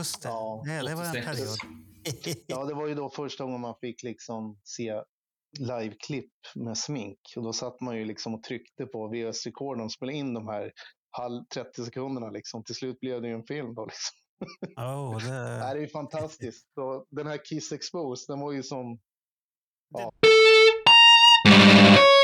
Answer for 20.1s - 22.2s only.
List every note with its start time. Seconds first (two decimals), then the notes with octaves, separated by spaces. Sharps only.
20.24 A4
20.87 A#5
21.45 G#2 G3
21.97 C#5